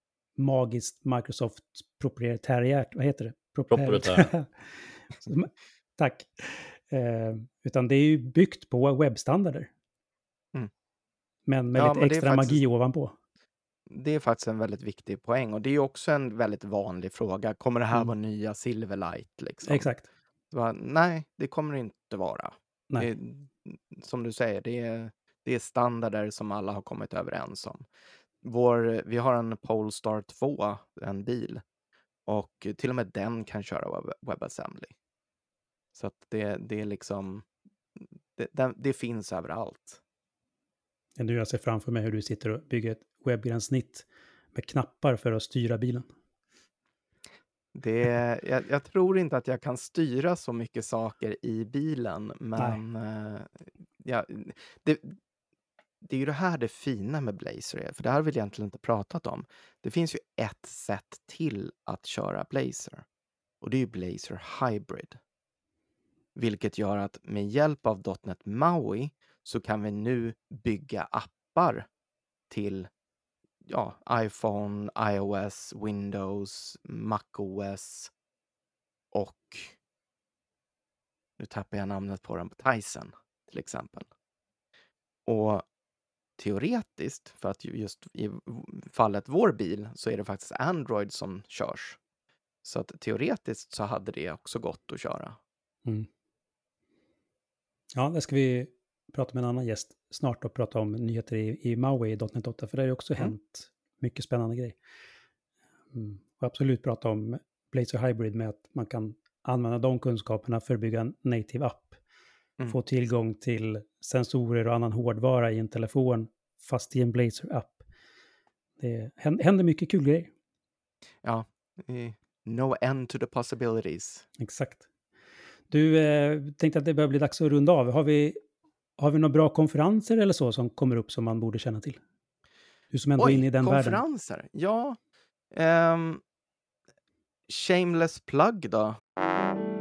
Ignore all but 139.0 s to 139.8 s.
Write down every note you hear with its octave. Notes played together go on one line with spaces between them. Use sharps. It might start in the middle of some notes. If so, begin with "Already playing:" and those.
F#2 E3
G3
A3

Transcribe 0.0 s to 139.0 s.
magiskt Microsoft proprietäriärt, vad heter det? Proprietär. Så, Tack. Eh, utan det är ju byggt på webbstandarder. Mm. Men med Ja, lite men det är extra faktiskt- magi ovanpå. Det är faktiskt en väldigt viktig poäng och det är också en väldigt vanlig fråga. Kommer det här Mm. vara nya Silverlight? Liksom? Exakt. Va, Nej, det kommer det inte vara. Det, som du säger, det är, det är standarder som alla har kommit överens om. Vår, vi har en Polestar 2, en bil, och till och med den kan köra web, WebAssembly. Så att det, det är liksom, det, det, det finns överallt. Nu jag ser framför mig hur du sitter och bygger ett webbgränssnitt med knappar för att styra bilen. Det, jag, jag tror inte att jag kan styra så mycket saker i bilen, men eh, ja, det, det är ju det här det fina med Blazer är, för det här har vi egentligen inte pratat om. Det finns ju ett sätt till att köra Blazer och det är ju Blazer Hybrid. Vilket gör att med hjälp av .NET MAUI så kan vi nu bygga appar till ja, iPhone, iOS, Windows, MacOS och nu tappar jag namnet på den, Tyson till exempel. Och teoretiskt, för att just i fallet vår bil, så är det faktiskt Android som körs. Så att teoretiskt så hade det också gått att köra. Mm. Ja, det ska vi prata med en annan gäst snart och prata om nyheter i, i Maui i .NET 8, för det har ju också mm. hänt mycket spännande grejer. Mm. Och absolut prata om Blazor Hybrid med att man kan använda de kunskaperna för att bygga en native app. Mm. Få tillgång till sensorer och annan hårdvara i en telefon, fast i en Blazor-app. Det händer mycket kul grejer. Ja, no end to the possibilities. Exakt. Du, eh, tänkte att det börjar bli dags att runda av. Har vi, har vi några bra konferenser eller så som kommer upp som man borde känna till? Du som ändå Oj, är inne i den konferenser. världen. Ja. Um, shameless plug då.